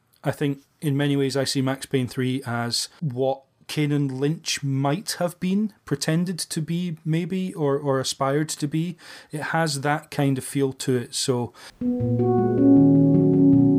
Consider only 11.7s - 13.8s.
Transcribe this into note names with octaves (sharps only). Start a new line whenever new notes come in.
B3
A#2
F#4
G#3
C#4
D#3
D#3
F#3
C#4
B2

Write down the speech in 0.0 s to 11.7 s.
I think in many ways I see Max Payne 3 as what Kane and Lynch might have been, pretended to be, maybe, or, or aspired to be. It has that kind of feel to it. So